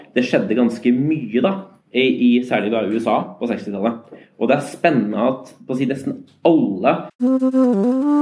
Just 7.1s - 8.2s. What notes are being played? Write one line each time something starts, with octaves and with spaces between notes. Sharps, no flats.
B3
C4
C4
C4
B3
G3
B3
C4
D4